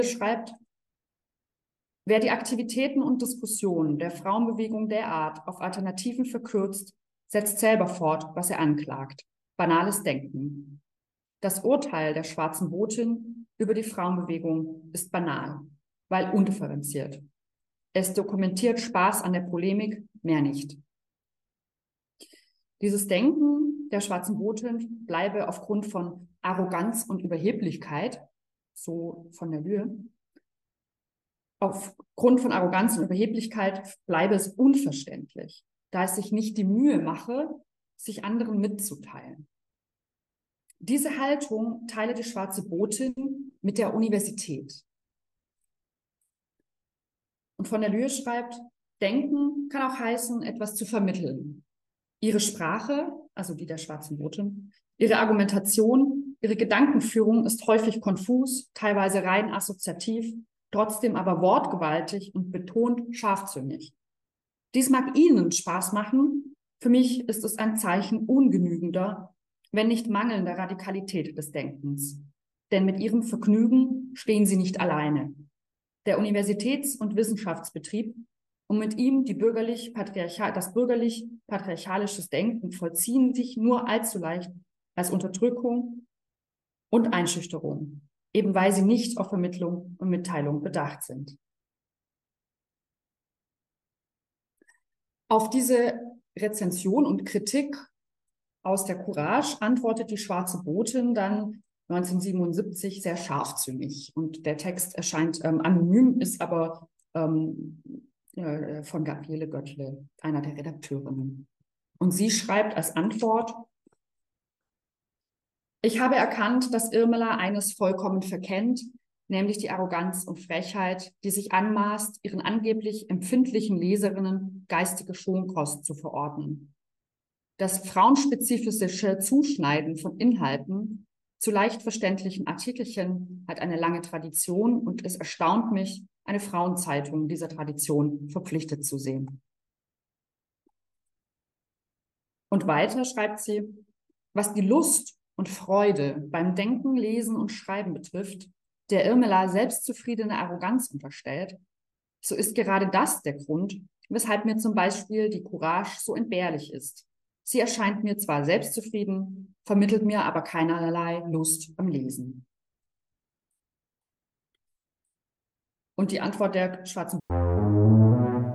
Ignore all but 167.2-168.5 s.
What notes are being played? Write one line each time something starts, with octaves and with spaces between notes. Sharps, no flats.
F2
G#2
A2
B2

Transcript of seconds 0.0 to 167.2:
schreibt, wer die Aktivitäten und Diskussionen der Frauenbewegung derart auf Alternativen verkürzt, setzt selber fort, was er anklagt. Banales Denken. Das Urteil der schwarzen Botin über die Frauenbewegung ist banal, weil undifferenziert. Es dokumentiert Spaß an der Polemik, mehr nicht. Dieses Denken der schwarzen Botin bleibe aufgrund von Arroganz und Überheblichkeit, so von der Lühe, aufgrund von Arroganz und Überheblichkeit bleibe es unverständlich, da es sich nicht die Mühe mache, sich anderen mitzuteilen. Diese Haltung teile die schwarze Botin mit der Universität. Und von der Lühe schreibt, Denken kann auch heißen, etwas zu vermitteln, Ihre Sprache, also die der schwarzen Botin, ihre Argumentation, ihre Gedankenführung ist häufig konfus, teilweise rein assoziativ, trotzdem aber wortgewaltig und betont scharfzüngig. Dies mag Ihnen Spaß machen, für mich ist es ein Zeichen ungenügender, wenn nicht mangelnder Radikalität des Denkens. Denn mit Ihrem Vergnügen stehen Sie nicht alleine. Der Universitäts- und Wissenschaftsbetrieb und mit ihm die bürgerlich patriarchal, das bürgerlich patriarchalisches Denken vollziehen sich nur allzu leicht als Unterdrückung und Einschüchterung, eben weil sie nicht auf Vermittlung und Mitteilung bedacht sind. Auf diese Rezension und Kritik aus der Courage antwortet die schwarze Botin dann 1977 sehr scharfzüngig. Und der Text erscheint ähm, anonym, ist aber ähm, äh, von Gabriele Göttle, einer der Redakteurinnen. Und sie schreibt als Antwort, ich habe erkannt, dass Irmela eines vollkommen verkennt, nämlich die Arroganz und Frechheit, die sich anmaßt, ihren angeblich empfindlichen Leserinnen geistige Schonkost zu verordnen. Das frauenspezifische Zuschneiden von Inhalten zu leicht verständlichen Artikelchen hat eine lange Tradition und es erstaunt mich, eine Frauenzeitung dieser Tradition verpflichtet zu sehen. Und weiter schreibt sie, was die Lust und Freude beim Denken, Lesen und Schreiben betrifft, der Irmela selbstzufriedene Arroganz unterstellt, so ist gerade das der Grund, weshalb mir zum Beispiel die Courage so entbehrlich ist. Sie erscheint mir zwar selbstzufrieden, vermittelt mir aber keinerlei Lust am Lesen. Und die Antwort der schwarzen